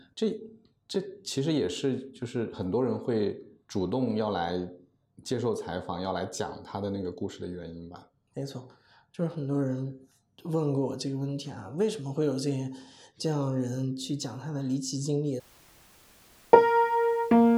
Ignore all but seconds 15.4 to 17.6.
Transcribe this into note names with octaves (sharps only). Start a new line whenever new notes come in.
A#4
A#3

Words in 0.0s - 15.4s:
这这其实也是就是很多人会主动要来接受采访，要来讲他的那个故事的原因吧。没错，就是很多人问过我这个问题啊，为什么会有这些这样人去讲他的离奇经历？